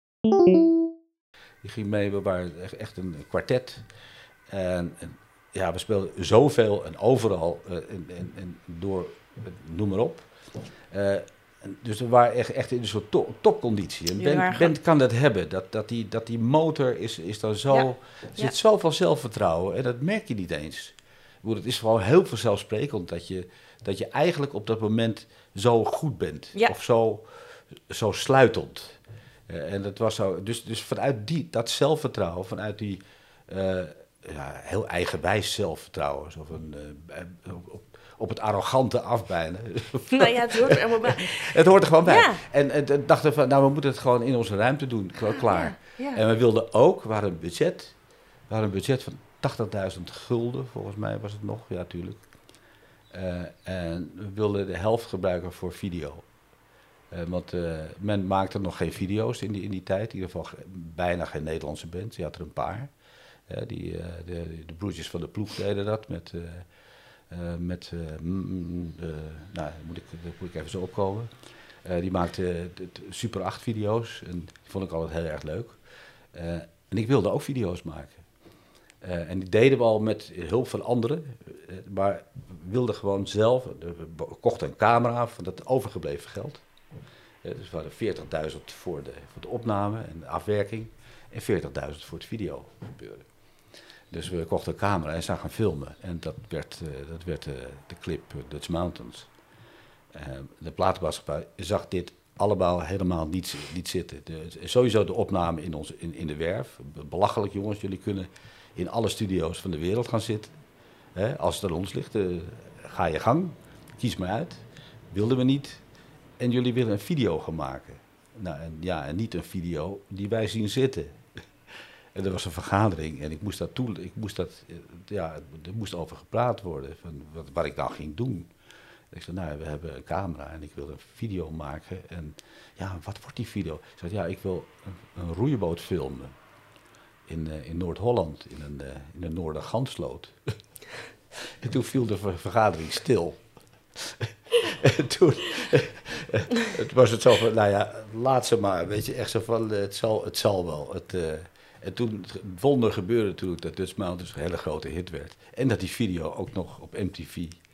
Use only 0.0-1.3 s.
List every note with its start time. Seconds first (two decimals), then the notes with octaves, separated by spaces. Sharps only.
0.24 A3
0.32 G4
0.39 F4
0.47 F#3
0.54 E4